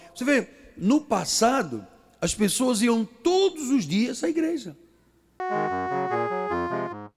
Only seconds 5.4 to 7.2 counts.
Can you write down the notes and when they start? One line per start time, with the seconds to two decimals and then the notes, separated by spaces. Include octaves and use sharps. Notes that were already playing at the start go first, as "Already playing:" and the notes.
Already playing: F#4
5.50 D#3 G#3
5.70 F#2
5.90 C#3 F#3
6.10 A#2 G#4
6.30 F#3
6.50 F2 F4
6.70 C3 F3 G#3
6.90 G#2